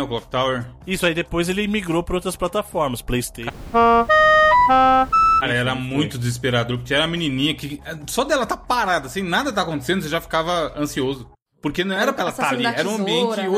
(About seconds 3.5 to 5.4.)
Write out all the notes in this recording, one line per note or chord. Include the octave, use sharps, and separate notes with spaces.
A#3
D#5
B5
C4
E6